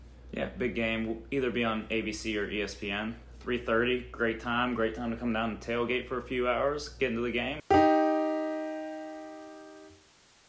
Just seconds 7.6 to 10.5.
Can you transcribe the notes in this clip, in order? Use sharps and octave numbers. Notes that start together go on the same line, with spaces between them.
D#4 G4